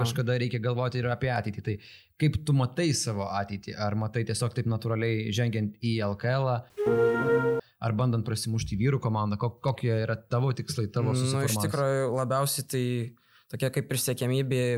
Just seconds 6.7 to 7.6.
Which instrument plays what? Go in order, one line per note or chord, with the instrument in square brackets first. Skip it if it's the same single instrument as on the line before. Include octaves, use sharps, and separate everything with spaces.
[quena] G#4
[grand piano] A#2 A#3 [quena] A#4
[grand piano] A#3
C3 C4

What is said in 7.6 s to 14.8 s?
ar bandant prasimušti vyrų komandą? Kokie yra tavo tikslai, tavo susitikimai? Na, nu, iš tikrųjų, labiausiai tai tokia kaip prisiekiamybė